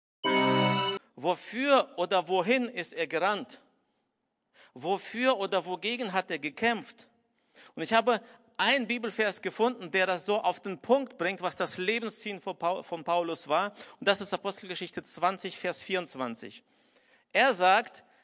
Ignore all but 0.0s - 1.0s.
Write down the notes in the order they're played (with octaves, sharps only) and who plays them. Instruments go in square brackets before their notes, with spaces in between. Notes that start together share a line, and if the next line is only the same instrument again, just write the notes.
[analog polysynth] C3 D#4 C#7 [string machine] G3 F#5 E6 [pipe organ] B5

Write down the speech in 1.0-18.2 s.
wofür oder wohin ist er gerannt? Wofür oder wogegen hat er gekämpft? Und ich habe einen Bibelvers gefunden, der das so auf den Punkt bringt, was das Lebensziel von Paulus war. Und das ist Apostelgeschichte 20, Vers 24. Er sagt,